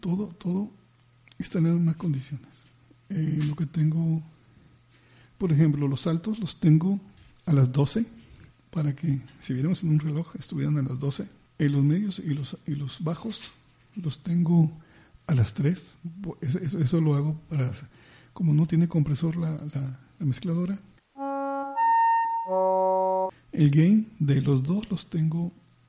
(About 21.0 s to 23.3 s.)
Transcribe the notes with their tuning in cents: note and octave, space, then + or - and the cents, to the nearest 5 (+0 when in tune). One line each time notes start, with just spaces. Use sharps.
C#4 -10
A#5 -30
F#3 +30